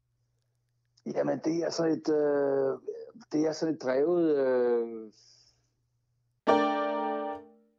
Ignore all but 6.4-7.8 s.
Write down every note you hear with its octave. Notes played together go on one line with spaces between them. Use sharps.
A3 D4 A#4 D5 G5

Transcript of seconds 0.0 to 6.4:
Jamen, det er sådan et, øh, det er sådan et drevet, øh,